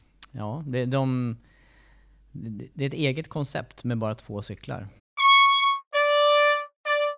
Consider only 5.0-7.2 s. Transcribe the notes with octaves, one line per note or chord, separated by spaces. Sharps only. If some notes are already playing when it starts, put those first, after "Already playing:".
C#6
D5
D5